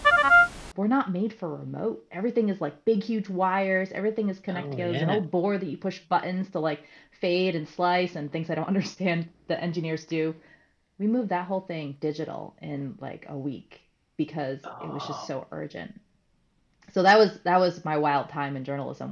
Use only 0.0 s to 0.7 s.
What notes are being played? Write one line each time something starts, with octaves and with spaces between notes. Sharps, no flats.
D5
F5
D5
C#4
F5